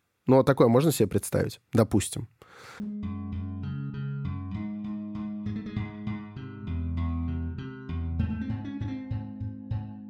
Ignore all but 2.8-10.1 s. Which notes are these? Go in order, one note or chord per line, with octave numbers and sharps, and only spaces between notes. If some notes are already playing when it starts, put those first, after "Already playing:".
Already playing: G#3
F#2
F#2
C#3
C#3
F#2
G#2
G#2
G#2
G#2 G#3
A3
G#3
G#2
G#2
C3
E2
E2
C3
C3
E2
G#2 A3
A3
C4
G#2
C#4
G#2 C#4
C4
G#2
G#2
G#2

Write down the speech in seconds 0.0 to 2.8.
Ну, такое можно себе представить, допустим.